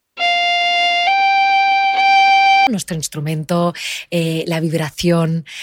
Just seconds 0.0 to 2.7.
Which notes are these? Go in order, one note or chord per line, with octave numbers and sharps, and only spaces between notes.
F5
G5
G5